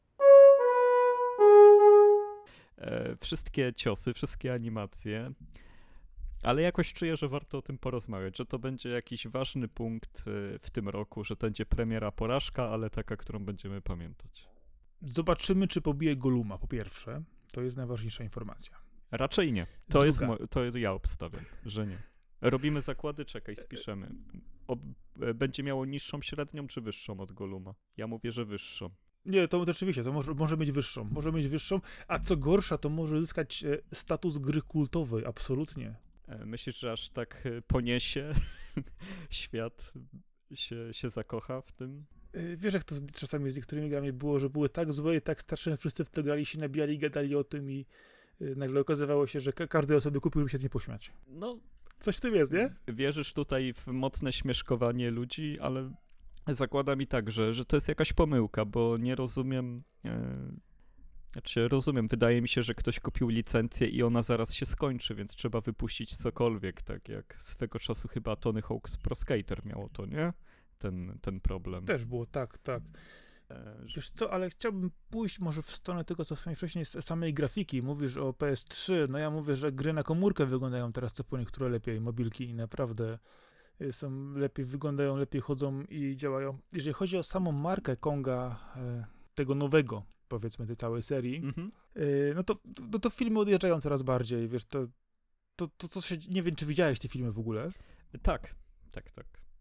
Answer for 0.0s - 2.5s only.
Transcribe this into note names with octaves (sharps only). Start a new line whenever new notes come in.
C#5
B4
G#4
G#4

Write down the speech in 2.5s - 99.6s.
e, wszystkie ciosy, wszystkie animacje. Ale jakoś czuję, że warto o tym porozmawiać, że to będzie jakiś ważny punkt e, w tym roku, że to będzie premiera porażka, ale taka, którą będziemy pamiętać. Zobaczymy, czy pobije Goluma, po pierwsze. To jest najważniejsza informacja. Raczej nie. To, jest to ja obstawiam, że nie. Robimy zakłady, czekaj, spiszemy. O, e, będzie miało niższą średnią czy wyższą od Goluma? Ja mówię, że wyższą. Nie, to oczywiście, to może, może mieć wyższą. Może mieć wyższą, a co gorsza, to może zyskać e, status gry kultowej, absolutnie. E, myślisz, że aż tak poniesie świat, się, się zakocha w tym? Wiesz, jak to czasami z niektórymi grami było, że były tak złe i tak starsze, wszyscy w to grali, się nabijali i gadali o tym i nagle okazywało się, że każdy osoby kupił, żeby się z niej pośmiać. No, Coś w tym jest, nie? Wierzysz tutaj w mocne śmieszkowanie ludzi, ale zakładam i tak, że, że to jest jakaś pomyłka, bo nie rozumiem. E, znaczy, rozumiem, wydaje mi się, że ktoś kupił licencję i ona zaraz się skończy, więc trzeba wypuścić cokolwiek, tak jak swego czasu chyba Tony Hawk's Pro Skater miało to, nie? Ten, ten problem. Też było, tak, tak. E, Wiesz co, ale chciałbym pójść może w stronę tego, co wspomniałeś wcześniej, z samej grafiki. Mówisz o PS3, no ja mówię, że gry na komórkę wyglądają teraz co po niektóre lepiej, mobilki i naprawdę y, są lepiej, wyglądają lepiej, chodzą i działają. Jeżeli chodzi o samą markę Konga, e, tego nowego, powiedzmy, tej całej serii, mhm. Y, no, to, no to filmy odjeżdżają coraz bardziej, wiesz, to, to, to, to się, nie wiem, czy widziałeś te filmy w ogóle? Tak, tak, tak.